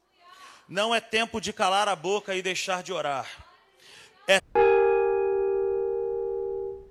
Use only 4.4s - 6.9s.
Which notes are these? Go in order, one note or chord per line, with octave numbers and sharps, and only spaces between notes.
G4 A#4 G#5